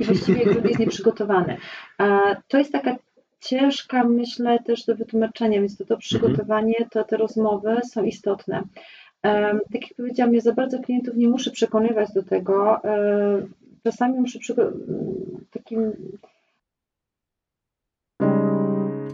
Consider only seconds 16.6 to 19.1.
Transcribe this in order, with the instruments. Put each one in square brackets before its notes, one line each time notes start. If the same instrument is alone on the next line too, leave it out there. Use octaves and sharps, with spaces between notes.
[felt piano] C#3 G#3 D#4 [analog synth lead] G3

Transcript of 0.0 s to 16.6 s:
właściwie grup jest nieprzygotowany. A to jest taka ciężka, myślę, też do wytłumaczenia, więc to, to przygotowanie, to te rozmowy są istotne. Um, tak jak powiedziałam, ja za bardzo klientów nie muszę przekonywać do tego. Um, czasami muszę takim